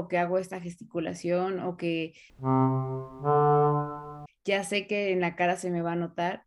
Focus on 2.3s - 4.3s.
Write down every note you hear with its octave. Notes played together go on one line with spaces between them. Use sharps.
C3
D3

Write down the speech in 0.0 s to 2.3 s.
o que hago esta gesticulación o que